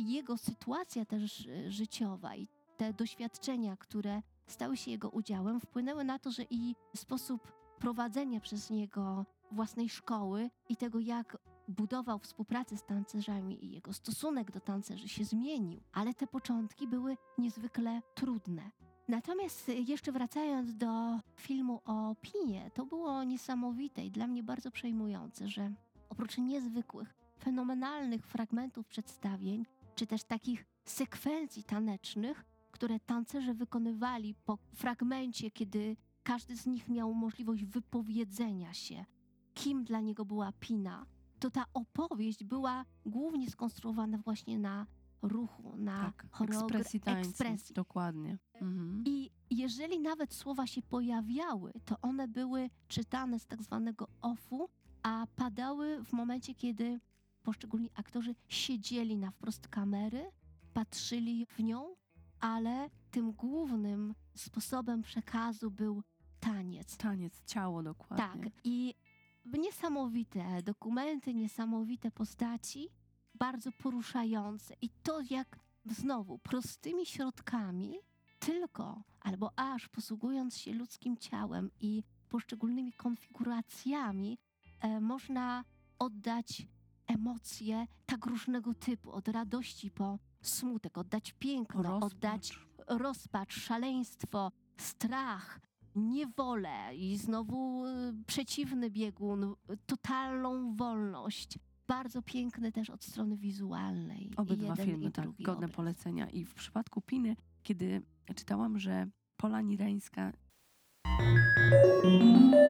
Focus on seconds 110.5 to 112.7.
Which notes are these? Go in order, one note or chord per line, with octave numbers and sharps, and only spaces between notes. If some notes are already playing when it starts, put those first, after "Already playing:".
B1
A#2
G#6
A#2
C#5
F#4
F#3
A#3
C4
D5